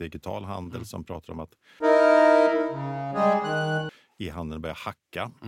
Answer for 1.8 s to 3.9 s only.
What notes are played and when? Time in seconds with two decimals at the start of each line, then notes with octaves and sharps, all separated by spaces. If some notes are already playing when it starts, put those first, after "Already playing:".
1.82 D#4 E4 A#4
2.71 C#3
3.14 G3 G#3 G#4
3.44 D#3 F#6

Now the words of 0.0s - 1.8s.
Digital Handel som pratar om att